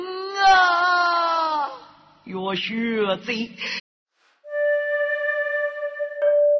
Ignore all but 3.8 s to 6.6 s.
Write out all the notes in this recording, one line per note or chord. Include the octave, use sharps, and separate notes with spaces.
D5
D5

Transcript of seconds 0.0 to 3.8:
啊！若学贼，